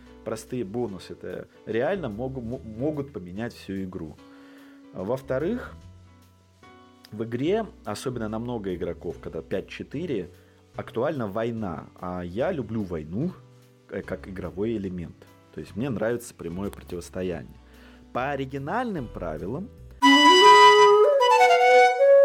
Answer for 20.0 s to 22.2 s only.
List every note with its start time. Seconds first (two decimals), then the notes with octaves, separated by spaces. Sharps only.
20.03 C#4 B5
20.16 D4
20.29 F#4
20.42 G#4
21.04 D5
21.13 C#5
21.20 B4 B5
21.30 A5
21.39 F#5
21.49 F5
21.59 F#5
21.98 C#5